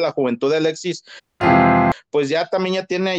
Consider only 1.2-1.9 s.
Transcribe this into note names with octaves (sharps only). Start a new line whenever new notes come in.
F2 C3 E3 G#3 C4 F4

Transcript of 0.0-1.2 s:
la juventud de Alexis,